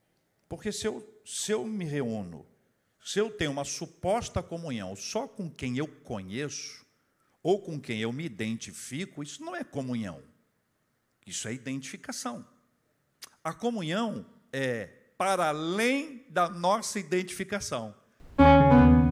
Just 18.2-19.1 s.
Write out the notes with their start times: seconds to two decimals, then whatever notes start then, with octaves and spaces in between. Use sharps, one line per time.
18.39 D#2 C#4
18.60 C#3
18.71 B3
18.80 D#2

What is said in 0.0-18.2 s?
Porque se eu, se eu me reúno, se eu tenho uma suposta comunhão só com quem eu conheço, ou com quem eu me identifico, isso não é comunhão. Isso é identificação. A comunhão é para além da nossa identificação.